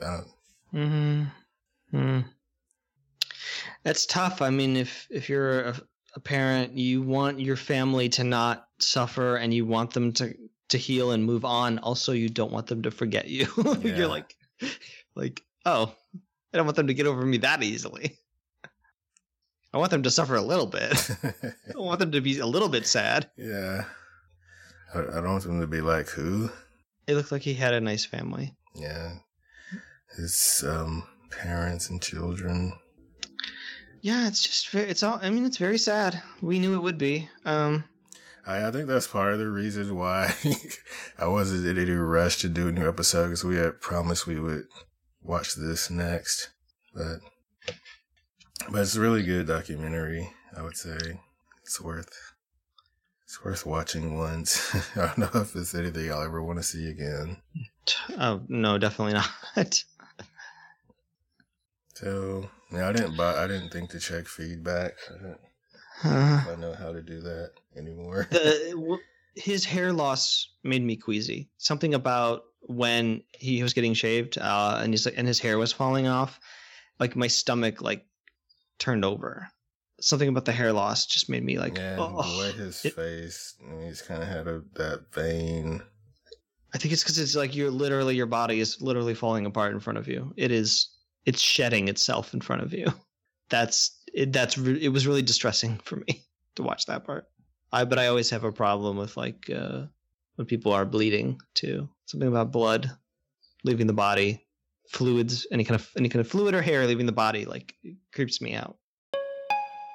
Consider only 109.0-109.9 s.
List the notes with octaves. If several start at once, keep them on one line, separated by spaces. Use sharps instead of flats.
C#5
G#5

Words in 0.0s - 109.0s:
I don't, Hmm. Hmm. That's tough. I mean, if if you're a, a parent, you want your family to not suffer, and you want them to to heal and move on. Also, you don't want them to forget you. Yeah. you're like, like, oh, I don't want them to get over me that easily. I want them to suffer a little bit. I want them to be a little bit sad. yeah. I, I don't want them to be like, who? It looked like he had a nice family. Yeah. His um, parents and children. Yeah, it's just very, it's all. I mean, it's very sad. We knew it would be. Um, I, I think that's part of the reason why I wasn't in any rush to do a new episode because we had promised we would watch this next. But but it's a really good documentary. I would say it's worth it's worth watching once. I don't know if it's anything I'll ever want to see again. oh no, definitely not. So yeah, I didn't buy. I didn't think to check feedback. I don't Uh, I know how to do that anymore. the, his hair loss made me queasy. Something about when he was getting shaved, uh, and he's like, and his hair was falling off. Like my stomach, like turned over. Something about the hair loss just made me like, yeah, oh. the way his It- face, I he's kind of had a that vein. I think it's because it's like you're literally your body is literally falling apart in front of you. It is. It's shedding itself in front of you. That's it. That's re- it was really distressing for me to watch that part. I but I always have a problem with like uh, when people are bleeding too. Something about blood leaving the body, fluids, any kind of any kind of fluid or hair leaving the body, like it creeps me out.